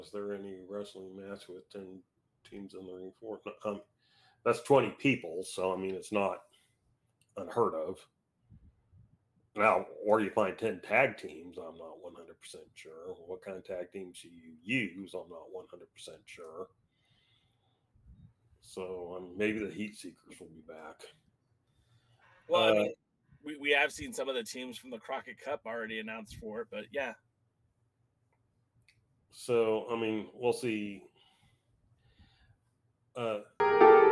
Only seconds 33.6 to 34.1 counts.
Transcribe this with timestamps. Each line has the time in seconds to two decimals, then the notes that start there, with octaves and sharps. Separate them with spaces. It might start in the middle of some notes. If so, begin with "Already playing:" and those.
Already playing: G4 G#4 A#4
33.81 G4 A4